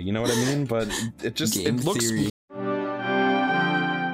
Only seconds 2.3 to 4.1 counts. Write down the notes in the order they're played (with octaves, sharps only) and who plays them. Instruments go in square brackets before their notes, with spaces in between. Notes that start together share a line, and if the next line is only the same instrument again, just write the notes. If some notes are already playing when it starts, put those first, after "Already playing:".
[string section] B2 G3 D4 G4
[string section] C3 G3 D4 F4 [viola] G5
[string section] D3 F3 C4 [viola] G5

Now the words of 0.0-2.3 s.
You know what I mean? But it just Game it looks theory.